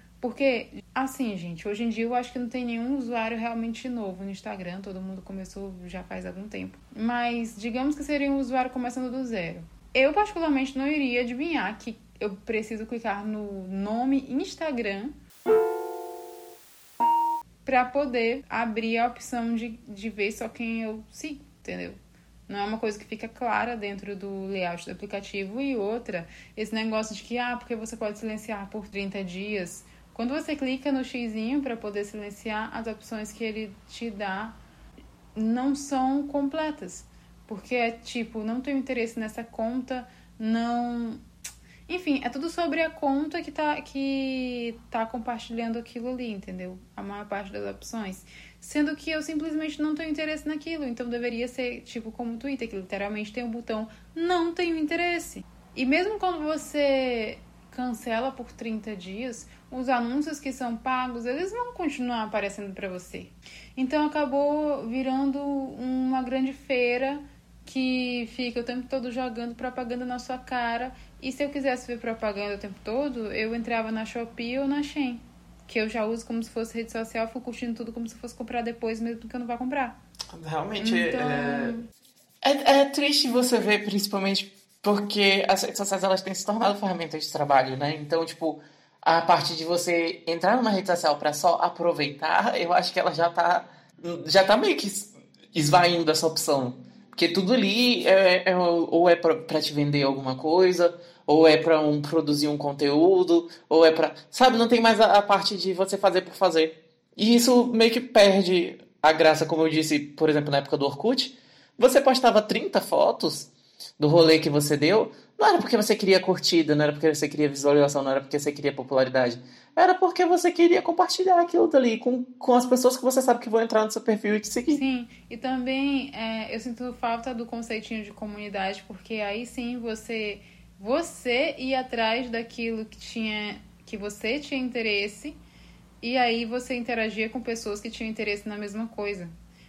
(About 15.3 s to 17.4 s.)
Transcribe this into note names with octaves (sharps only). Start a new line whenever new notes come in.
F4 F#4 A4 B4
E4 A#5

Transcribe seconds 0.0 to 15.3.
Porque, assim, gente, hoje em dia eu acho que não tem nenhum usuário realmente novo no Instagram, todo mundo começou já faz algum tempo. Mas digamos que seria um usuário começando do zero. Eu, particularmente, não iria adivinhar que eu preciso clicar no nome Instagram